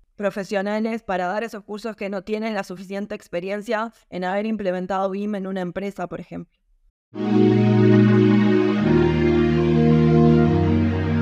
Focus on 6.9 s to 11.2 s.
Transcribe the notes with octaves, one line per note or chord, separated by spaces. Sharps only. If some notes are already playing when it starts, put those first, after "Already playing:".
A#2 G#3 D#4 F#4
D#2 D#3 A#3 F4
F#2 D#3 A#3